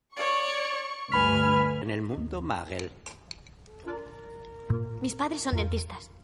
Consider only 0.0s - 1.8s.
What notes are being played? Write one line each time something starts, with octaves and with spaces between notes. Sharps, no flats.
C#5 D5 C#6
D2 G2 B4 G#5 B5 F6 B6